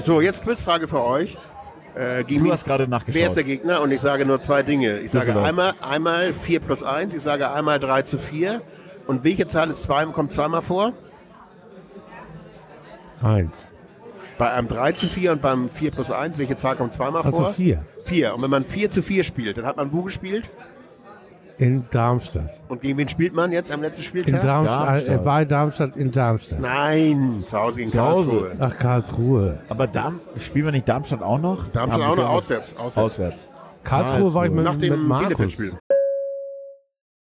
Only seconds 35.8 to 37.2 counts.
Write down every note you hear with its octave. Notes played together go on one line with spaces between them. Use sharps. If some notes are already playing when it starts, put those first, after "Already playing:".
C#5